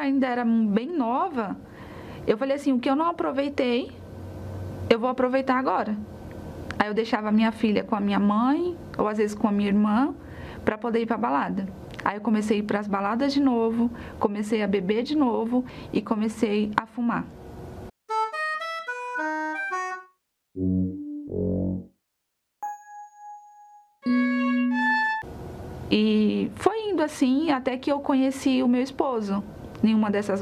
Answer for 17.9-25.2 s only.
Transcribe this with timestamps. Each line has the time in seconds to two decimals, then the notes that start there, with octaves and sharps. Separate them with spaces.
18.10 A4
18.33 D#5
18.60 E5
18.88 B4
19.18 D#4
19.54 G5
19.71 F#4
20.56 F#2
20.90 D4
21.27 F#1
22.63 G#5
24.06 B3 C#5
24.73 A5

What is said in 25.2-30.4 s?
E foi indo assim até que eu conheci o meu esposo em uma dessas